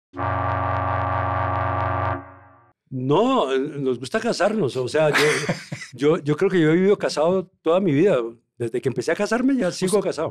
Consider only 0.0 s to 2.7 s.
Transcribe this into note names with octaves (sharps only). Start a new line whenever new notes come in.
F#2 A#2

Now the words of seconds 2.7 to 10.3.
No, nos gusta casarnos. O sea, yo, yo, yo creo que yo he vivido casado toda mi vida. Desde que empecé a casarme ya sigo casado.